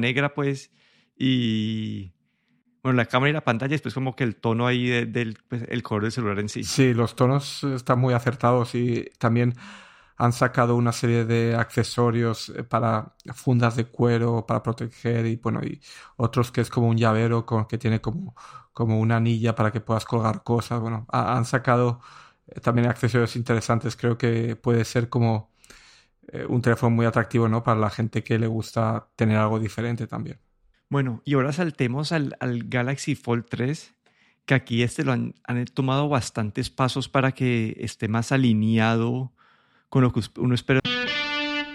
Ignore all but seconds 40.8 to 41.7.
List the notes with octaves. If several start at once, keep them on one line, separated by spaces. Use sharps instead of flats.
B3
D4 D5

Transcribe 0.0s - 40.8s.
negra pues y bueno, la cámara y la pantalla, después como que el tono ahí del pues, el color del celular en sí. Sí, los tonos están muy acertados y también han sacado una serie de accesorios eh, para fundas de cuero para proteger y bueno y otros que es como un llavero con que tiene como como una anilla para que puedas colgar cosas bueno han sacado eh, también accesorios interesantes creo que puede ser como eh, un teléfono muy atractivo no para la gente que le gusta tener algo diferente también. Bueno y ahora saltemos al, al Galaxy Fold 3 que aquí este lo han, han tomado bastantes pasos para que esté más alineado con lo que uno espera